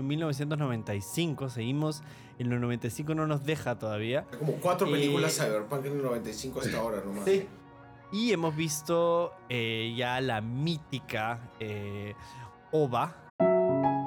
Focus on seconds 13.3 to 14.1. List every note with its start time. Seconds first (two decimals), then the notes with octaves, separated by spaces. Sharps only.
13.40 F#3 E5
13.68 C#3
13.83 G#5